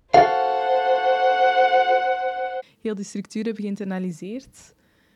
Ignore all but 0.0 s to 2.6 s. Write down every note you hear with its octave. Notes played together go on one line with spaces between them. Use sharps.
F#4 A4 C5 F5 F#5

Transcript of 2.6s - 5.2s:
heel die structuur hebben geïnternaliseerd,